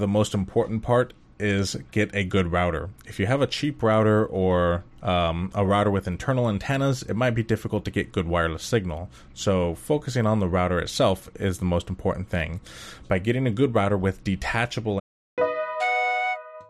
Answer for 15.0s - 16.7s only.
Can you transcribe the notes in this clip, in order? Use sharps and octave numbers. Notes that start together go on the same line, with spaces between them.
B4 D#5
F#5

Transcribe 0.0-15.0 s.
the most important part, is get a good router. If you have a cheap router or um, a router with internal antennas, it might be difficult to get good wireless signal. So, focusing on the router itself is the most important thing. By getting a good router with detachable